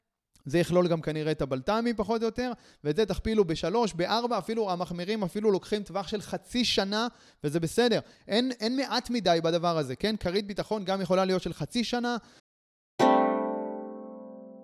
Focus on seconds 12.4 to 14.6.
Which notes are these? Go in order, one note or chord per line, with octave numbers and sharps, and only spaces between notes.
G3 A3 C4 D4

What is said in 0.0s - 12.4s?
זה יכלול גם כנראה את הבלת"מים פחות או יותר, ואת זה תכפילו בשלוש, בארבע, אפילו המחמירים אפילו לוקחים טווח של חצי שנה, וזה בסדר. אין, אין מעט מדי בדבר הזה, כן? כרית ביטחון גם יכולה להיות של חצי שנה.